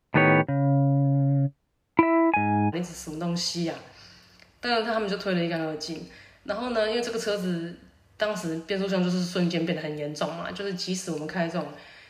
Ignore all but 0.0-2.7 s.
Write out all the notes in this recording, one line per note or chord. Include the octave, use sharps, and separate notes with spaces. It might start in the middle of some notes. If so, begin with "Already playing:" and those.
A2 D#3 B3 G4 C#5
C#3
E4 E5
G#2 G#5